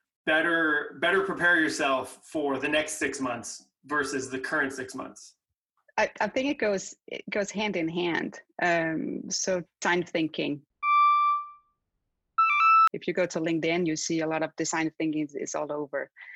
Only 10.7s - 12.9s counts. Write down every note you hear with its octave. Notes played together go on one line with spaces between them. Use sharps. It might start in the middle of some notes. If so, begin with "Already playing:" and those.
D6
E6
D6
E6